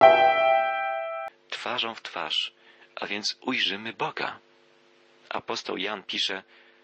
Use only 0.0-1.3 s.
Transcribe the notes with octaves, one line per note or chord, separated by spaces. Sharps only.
E5 G5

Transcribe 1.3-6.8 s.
twarzą w twarz, a więc ujrzymy Boga. Apostoł Jan pisze,